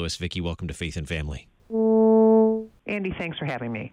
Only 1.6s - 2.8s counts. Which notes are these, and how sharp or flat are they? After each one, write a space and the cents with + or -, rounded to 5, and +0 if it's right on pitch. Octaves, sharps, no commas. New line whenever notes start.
A3 +10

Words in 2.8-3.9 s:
Andy, thanks for having me.